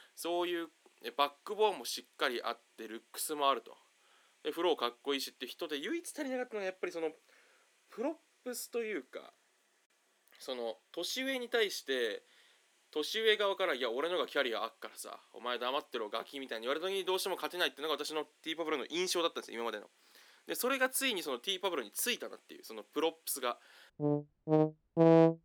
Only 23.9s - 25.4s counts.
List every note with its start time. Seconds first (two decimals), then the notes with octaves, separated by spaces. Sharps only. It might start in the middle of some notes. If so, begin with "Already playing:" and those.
24.00 D3
24.48 D#3
24.97 E3